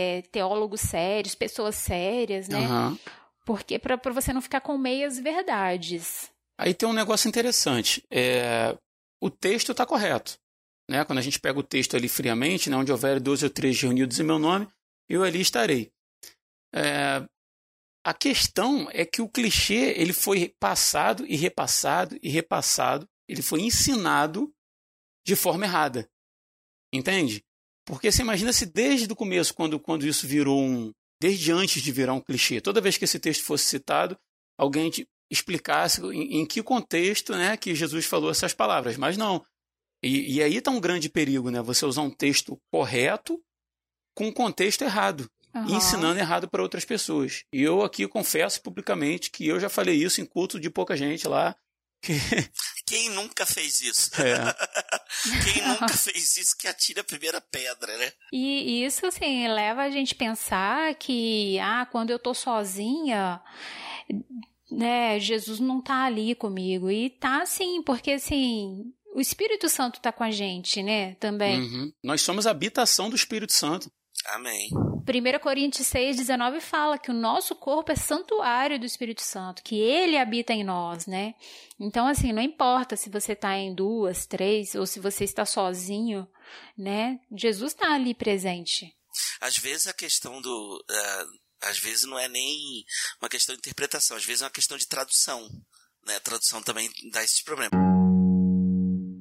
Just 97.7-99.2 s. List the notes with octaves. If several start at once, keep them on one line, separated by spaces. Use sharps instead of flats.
F#2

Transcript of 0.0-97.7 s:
é, teólogos sérios, pessoas sérias, né? Uhum. Porque para você não ficar com meias verdades. Aí tem um negócio interessante. É, o texto está correto. Né? Quando a gente pega o texto ali friamente, né? Onde houver dois ou três reunidos em meu nome, eu ali estarei. É, a questão é que o clichê ele foi passado e repassado e repassado, ele foi ensinado de forma errada. Entende? Porque você imagina se desde o começo, quando, quando isso virou um. Desde antes de virar um clichê, toda vez que esse texto fosse citado, alguém te explicasse em, em que contexto né, que Jesus falou essas palavras. Mas não. E, e aí está um grande perigo, né? Você usar um texto correto com um contexto errado. Uhum. ensinando errado para outras pessoas. E eu aqui confesso publicamente que eu já falei isso em culto de pouca gente lá. Que... Quem nunca fez isso? É. Quem nunca fez isso que atira a primeira pedra, né? E isso, assim, leva a gente a pensar que, ah, quando eu tô sozinha, né, Jesus não tá ali comigo. E tá sim, porque assim, o Espírito Santo tá com a gente, né, também. Uhum. Nós somos a habitação do Espírito Santo. Amém. 1 Coríntios 6, 19 fala que o nosso corpo é santuário do Espírito Santo, que ele habita em nós, né? Então, assim, não importa se você está em duas, três, ou se você está sozinho, né? Jesus está ali presente. Às vezes a questão do. Uh, às vezes não é nem uma questão de interpretação, às vezes é uma questão de tradução. Né? A tradução também dá esse problema.